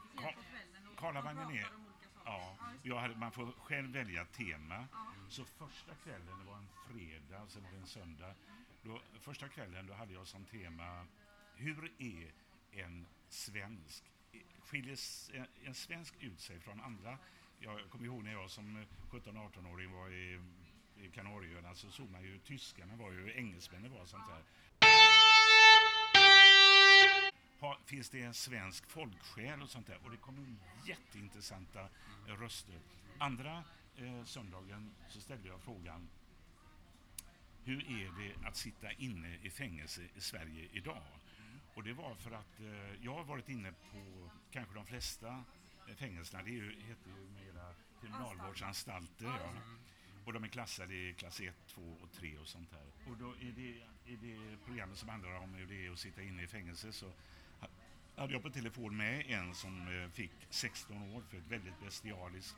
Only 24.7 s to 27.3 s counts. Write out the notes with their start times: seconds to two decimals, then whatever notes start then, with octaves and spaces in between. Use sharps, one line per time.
24.83 A4
26.15 G4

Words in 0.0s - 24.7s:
Ka- Karlavagnen är... Ja, jag hade, man får själv välja tema. Så första kvällen, det var en fredag, sen var det en söndag. Då, första kvällen då hade jag som tema Hur är en svensk? Skiljer en, eh, en svensk ut sig från andra? Jag kommer ihåg när jag som 17-18-åring var i, i Kanarieöarna så såg man ju tyskarna var ju, engelsmännen var och sånt där.